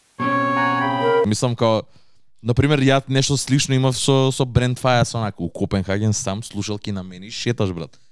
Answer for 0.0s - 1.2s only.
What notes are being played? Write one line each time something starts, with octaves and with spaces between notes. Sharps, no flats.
B2 C4 C#4 C#5
F#5 G#5 A#5
C#3 G5 B5
A#4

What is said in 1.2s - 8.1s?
Мислам како на пример ја нешто слично имав со со Brand Fire со онака у Копенхаген сам слушалки на мене и шеташ брат.